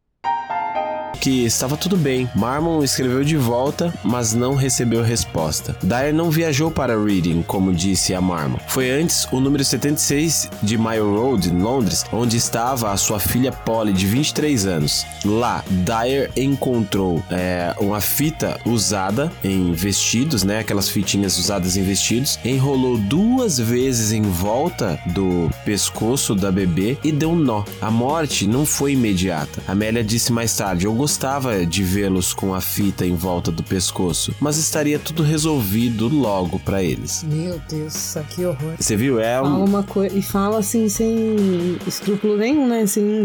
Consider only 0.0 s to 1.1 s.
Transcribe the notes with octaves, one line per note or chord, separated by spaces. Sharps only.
G5 A#5
F5 A5
D#5 G5